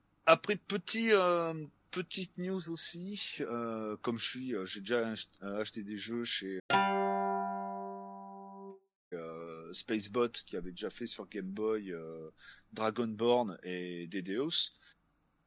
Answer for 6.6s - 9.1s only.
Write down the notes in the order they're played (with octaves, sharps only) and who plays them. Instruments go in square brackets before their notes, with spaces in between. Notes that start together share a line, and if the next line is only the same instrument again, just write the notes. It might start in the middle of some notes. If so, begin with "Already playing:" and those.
[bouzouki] G3 F5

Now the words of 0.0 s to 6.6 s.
après, petit euh, petite news aussi, euh, comme je suis, euh, j'ai déjà euh, acheté des jeux chez